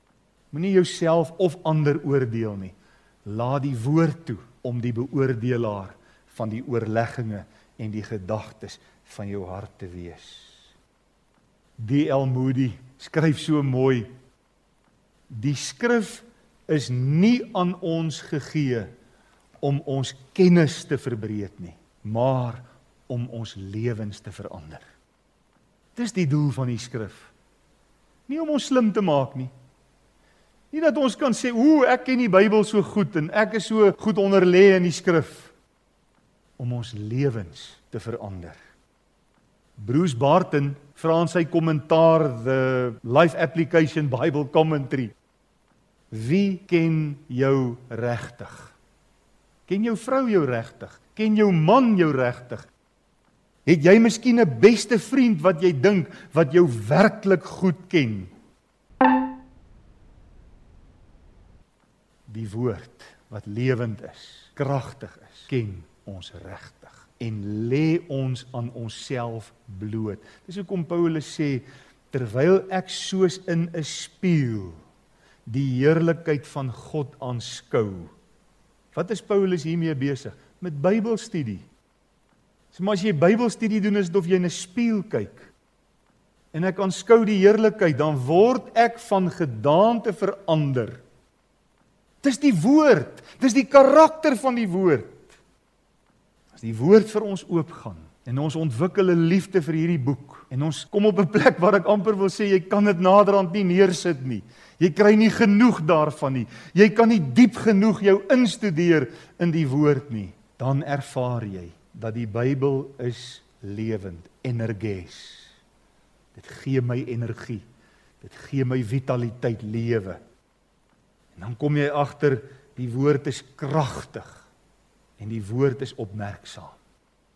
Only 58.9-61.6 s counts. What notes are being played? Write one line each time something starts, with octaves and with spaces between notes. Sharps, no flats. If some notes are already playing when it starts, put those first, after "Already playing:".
C4 A5